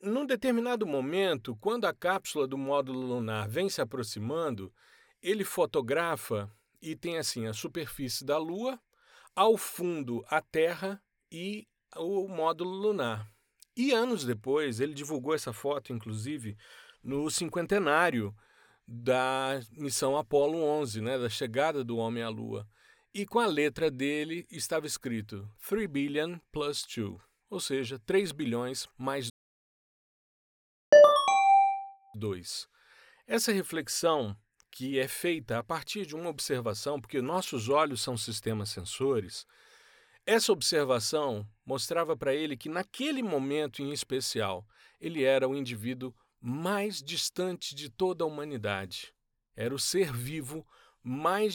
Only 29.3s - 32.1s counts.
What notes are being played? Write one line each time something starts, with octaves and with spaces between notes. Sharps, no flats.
D5
D6
C#6
G5